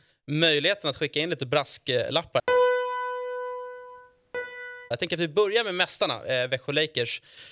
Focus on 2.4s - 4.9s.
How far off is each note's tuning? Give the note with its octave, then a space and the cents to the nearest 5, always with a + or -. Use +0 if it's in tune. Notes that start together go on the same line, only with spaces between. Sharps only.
B4 +10
B4 -10